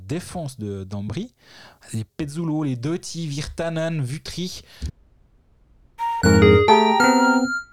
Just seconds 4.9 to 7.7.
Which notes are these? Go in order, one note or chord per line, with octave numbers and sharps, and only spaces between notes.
A#5
F2 G#2 A#4 F#6
D4 G#4
A3 G4 G#4 G5 A5 A#5
B3 C4 F6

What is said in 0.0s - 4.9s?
défense de- d'Ambry, les Pezzulo, les Doty, Virtanen, Vutri,